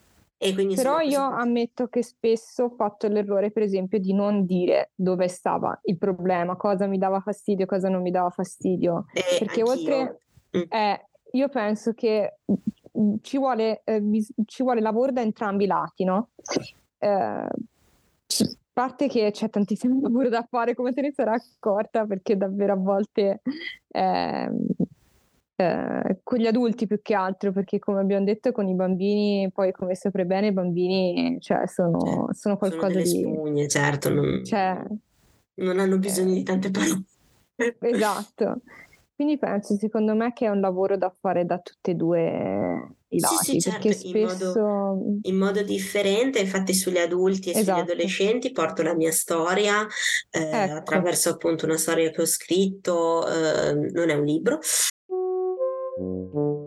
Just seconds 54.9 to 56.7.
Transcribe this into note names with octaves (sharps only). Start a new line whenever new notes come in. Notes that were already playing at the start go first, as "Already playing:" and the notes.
F#4
C5
F#2
D3